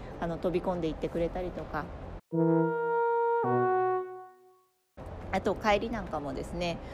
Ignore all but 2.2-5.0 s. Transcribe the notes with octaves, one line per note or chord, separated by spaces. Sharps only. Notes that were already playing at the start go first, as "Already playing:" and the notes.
E3 A#4
B2 F#4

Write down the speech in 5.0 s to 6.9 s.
あと帰りなんかもですね